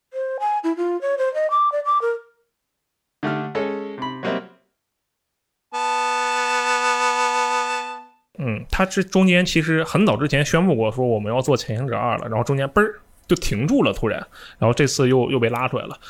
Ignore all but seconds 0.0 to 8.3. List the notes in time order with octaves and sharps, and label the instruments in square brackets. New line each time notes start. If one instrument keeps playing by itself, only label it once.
[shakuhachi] C5
G#5
E4
F4
C#5
C5
D#5
D6
D5
D6
A#4
[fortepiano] D3 A3 G4 F6
G#3 C#4 A4 C#5
C3 B5
F#3 G3 A#3 C4 D#5 E5
[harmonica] B3 A5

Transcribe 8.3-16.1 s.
嗯，他这中间其实很早之前宣布过说我们要做《潜行者二》了，然后中间嘣儿就停住了，突然，然后这次又又被拉出来了。